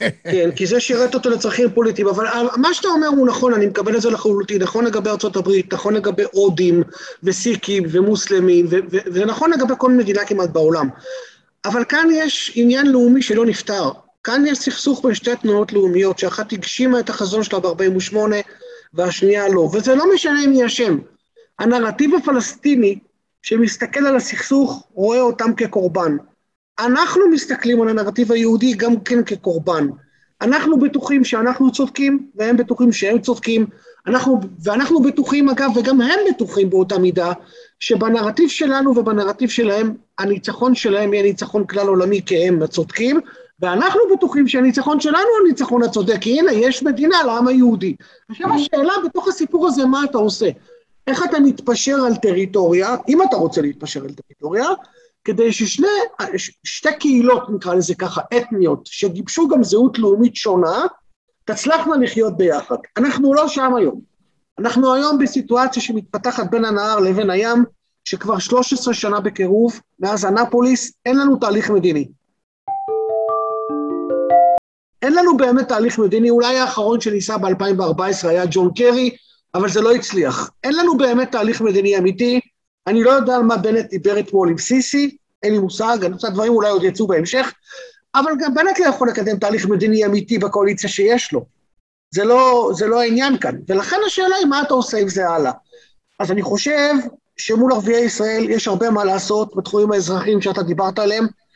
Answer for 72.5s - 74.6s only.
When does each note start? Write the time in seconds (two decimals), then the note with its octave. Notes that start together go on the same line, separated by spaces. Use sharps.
72.68 G5
72.88 A4
73.09 E5
73.29 D6
73.50 A4
73.69 D4
73.90 F4
74.10 C5
74.30 F5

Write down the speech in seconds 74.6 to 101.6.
אין לנו באמת תהליך מדיני, אולי האחרון שניסה ב-2014 היה ג'ון קרי, אבל זה לא הצליח. אין לנו באמת תהליך מדיני אמיתי, אני לא יודע על מה בנט דיבר אתמול עם סיסי, אין לי מושג, אני רוצה דברים אולי עוד יצאו בהמשך, אבל גם בנט לא יכול לקדם תהליך מדיני אמיתי בקואליציה שיש לו. זה לא, זה לא העניין כאן, ולכן השאלה היא מה אתה עושה עם זה הלאה. אז אני חושב שמול ערביי ישראל יש הרבה מה לעשות בתחומים האזרחיים שאתה דיברת עליהם,